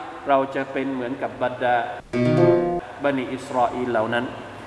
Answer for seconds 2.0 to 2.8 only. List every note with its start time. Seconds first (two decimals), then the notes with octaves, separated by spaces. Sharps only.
2.13 B2
2.25 D#3
2.37 F3